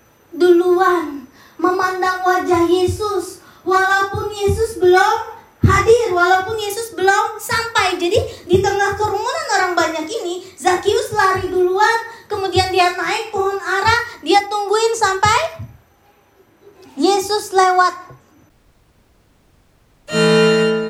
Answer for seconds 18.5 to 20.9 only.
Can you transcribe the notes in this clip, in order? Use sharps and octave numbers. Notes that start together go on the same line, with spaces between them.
E3 A3 D#5 F6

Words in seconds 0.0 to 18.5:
duluan memandang wajah Yesus walaupun Yesus belum hadir walaupun Yesus belum sampai. Jadi di tengah kerumunan orang banyak ini, Zakius lari duluan, kemudian dia naik pohon ara, dia tungguin sampai Yesus lewat